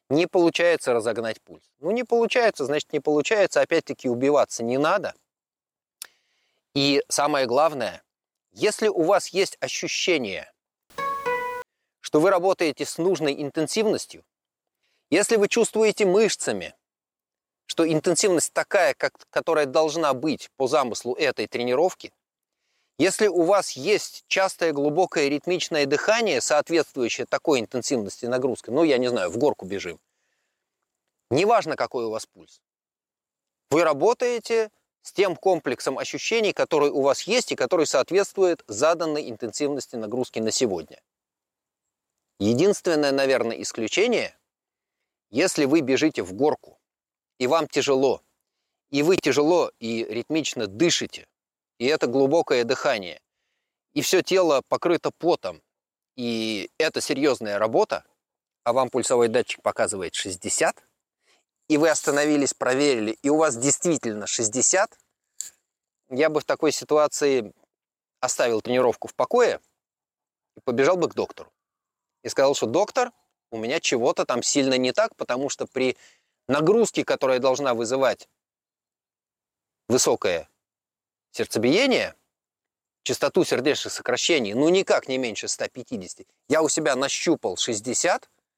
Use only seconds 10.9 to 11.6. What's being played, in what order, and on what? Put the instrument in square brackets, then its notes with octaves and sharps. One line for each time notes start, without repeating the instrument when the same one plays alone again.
[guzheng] C#5
B4